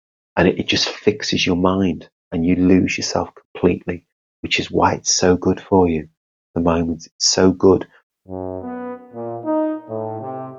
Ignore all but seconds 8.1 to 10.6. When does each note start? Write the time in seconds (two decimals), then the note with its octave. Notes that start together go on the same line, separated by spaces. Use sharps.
8.28 F#2
8.62 B3
9.12 A#2
9.44 D#4
9.88 A2
10.21 C3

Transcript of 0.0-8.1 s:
And it, it just fixes your mind and you lose yourself completely, which is why it's so good for you. The moment it's so good